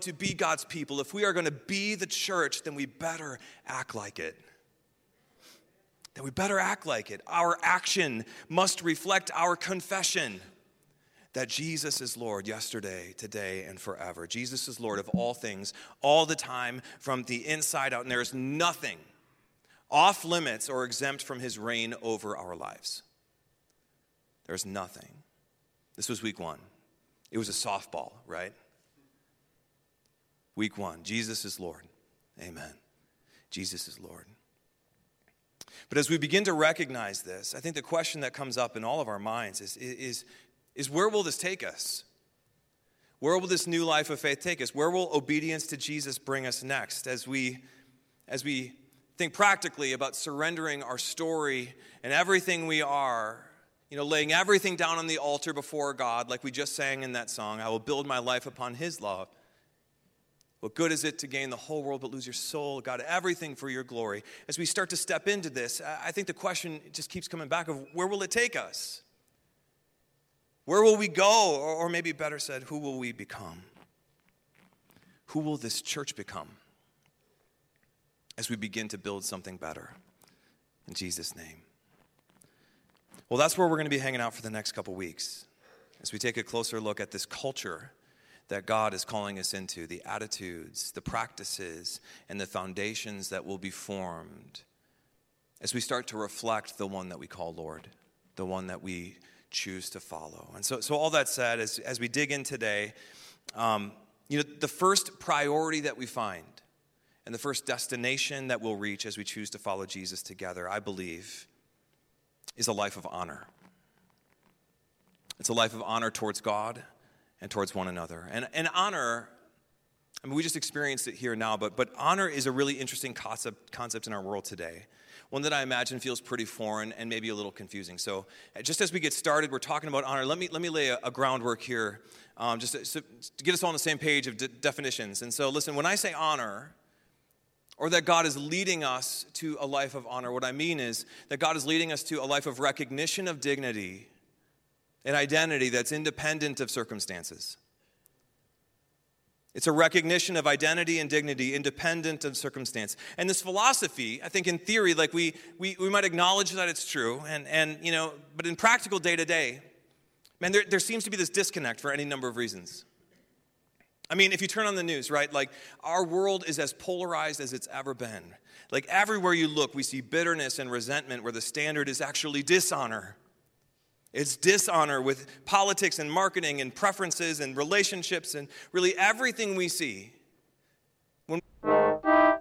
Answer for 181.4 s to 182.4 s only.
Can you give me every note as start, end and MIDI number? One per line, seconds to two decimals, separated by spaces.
181.65 181.90 44
181.65 181.90 51
181.65 181.90 57
182.05 182.30 63
182.05 182.30 64
182.05 182.30 67